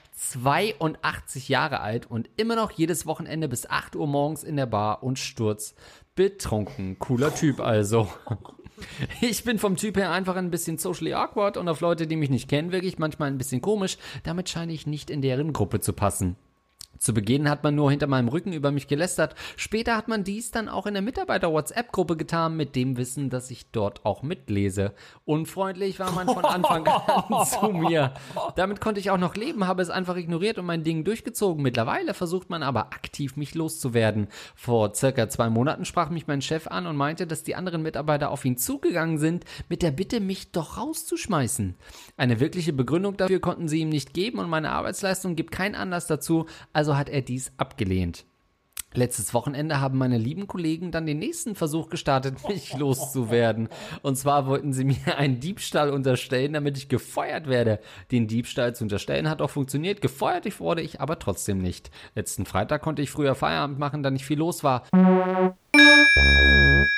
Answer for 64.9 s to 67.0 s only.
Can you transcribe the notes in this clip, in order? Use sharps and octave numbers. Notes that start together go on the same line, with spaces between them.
F#3
D4 G#6 D7
C#2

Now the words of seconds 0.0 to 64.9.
82 Jahre alt und immer noch jedes Wochenende bis 8 Uhr morgens in der Bar und Sturz betrunken. Cooler Typ also. Ich bin vom Typ her einfach ein bisschen socially awkward und auf Leute, die mich nicht kennen, wirklich manchmal ein bisschen komisch. Damit scheine ich nicht in deren Gruppe zu passen. Zu Beginn hat man nur hinter meinem Rücken über mich gelästert. Später hat man dies dann auch in der Mitarbeiter-WhatsApp-Gruppe getan, mit dem Wissen, dass ich dort auch mitlese. Unfreundlich war man von Anfang an zu mir. Damit konnte ich auch noch leben, habe es einfach ignoriert und mein Ding durchgezogen. Mittlerweile versucht man aber aktiv, mich loszuwerden. Vor circa zwei Monaten sprach mich mein Chef an und meinte, dass die anderen Mitarbeiter auf ihn zugegangen sind, mit der Bitte, mich doch rauszuschmeißen. Eine wirkliche Begründung dafür konnten sie ihm nicht geben und meine Arbeitsleistung gibt keinen Anlass dazu, also hat er dies abgelehnt. Letztes Wochenende haben meine lieben Kollegen dann den nächsten Versuch gestartet, mich loszuwerden. Und zwar wollten sie mir einen Diebstahl unterstellen, damit ich gefeuert werde. Den Diebstahl zu unterstellen hat auch funktioniert. Gefeuert wurde ich aber trotzdem nicht. Letzten Freitag konnte ich früher Feierabend machen, da nicht viel los war.